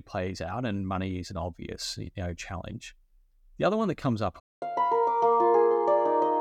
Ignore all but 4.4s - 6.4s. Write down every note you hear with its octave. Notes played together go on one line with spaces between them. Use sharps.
F5
B5
A#4
D6
A#3
F4
G#4
C6
D5
D#4
D#5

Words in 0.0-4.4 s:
plays out, and money is an obvious you know challenge. The other one that comes up